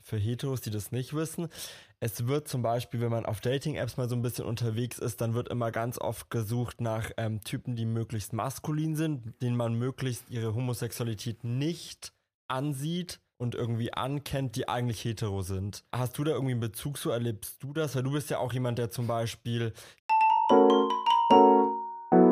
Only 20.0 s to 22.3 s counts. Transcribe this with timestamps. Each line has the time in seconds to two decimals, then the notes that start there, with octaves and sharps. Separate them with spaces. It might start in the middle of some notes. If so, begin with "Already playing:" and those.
20.09 A5
20.21 A5
20.30 A#5
20.49 A3 C#4 F#4 A#4 B5
20.70 C6
20.90 B5
21.06 A#5
21.11 B5
21.30 A3 C#4 F#4 A#4 A#5
22.12 F#3 B3 E4 A4